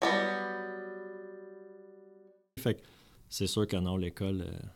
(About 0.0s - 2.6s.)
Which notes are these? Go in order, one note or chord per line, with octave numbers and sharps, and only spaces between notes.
F#3 G3 B3